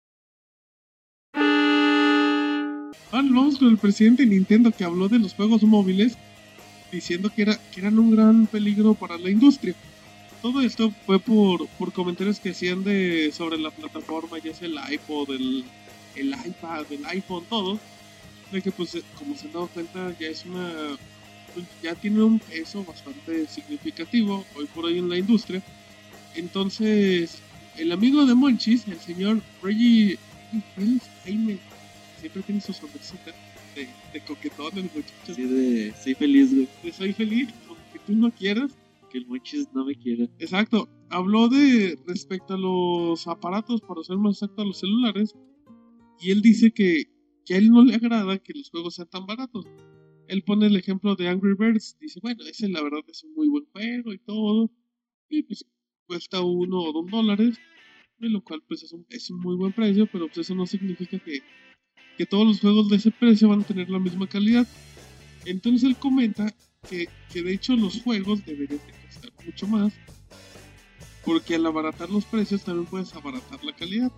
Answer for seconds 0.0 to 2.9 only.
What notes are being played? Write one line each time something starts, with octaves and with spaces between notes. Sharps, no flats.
D4 G#4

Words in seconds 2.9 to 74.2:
ahora vamos con el presidente de Nintendo que habló de los juegos móviles diciendo que, era, que eran un gran peligro para la industria. Todo esto fue por, por comentarios que hacían de sobre la plataforma, ya sea el iPod, el, el iPad, el iPhone, todo. De que pues eh, como se han dado cuenta ya es una... pues, ya tiene un peso bastante significativo hoy por hoy en la industria. Entonces, el amigo de Monchis, el señor Reggie Jaime, siempre tiene su sonrisita de, de coquetón el muchacho. Así de, soy feliz, güey. De soy feliz, aunque tú no quieras. Que el Monchis no me quiera. Exacto. Habló de respecto a los aparatos, para ser más exacto, a los celulares. Y él dice que, que a él no le agrada que los juegos sean tan baratos. Él pone el ejemplo de Angry Birds. Dice, bueno, ese la verdad es un muy buen juego y todo. Y pues cuesta uno o dos dólares. De lo cual pues es un, es un muy buen precio. Pero pues eso no significa que, que todos los juegos de ese precio van a tener la misma calidad. Entonces él comenta que, que de hecho los juegos deberían de costar mucho más porque al abaratar los precios también puedes abaratar la calidad.